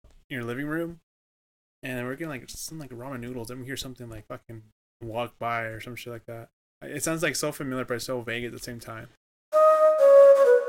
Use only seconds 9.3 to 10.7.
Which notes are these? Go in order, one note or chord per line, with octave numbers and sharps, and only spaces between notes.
D#5
C#5
C#5
B4